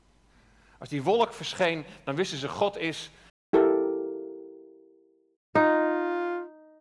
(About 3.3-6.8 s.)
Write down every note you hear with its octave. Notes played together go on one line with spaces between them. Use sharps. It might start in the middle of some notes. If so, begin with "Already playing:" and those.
E4 G4 A4 A#4
D#4 F4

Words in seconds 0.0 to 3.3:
Als die wolk verscheen, dan wisten ze God is